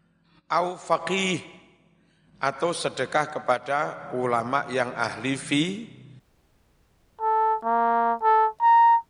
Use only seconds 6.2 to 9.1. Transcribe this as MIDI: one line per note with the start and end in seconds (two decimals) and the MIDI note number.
7.21 7.55 69
7.64 8.13 58
8.23 8.47 69
8.61 8.96 82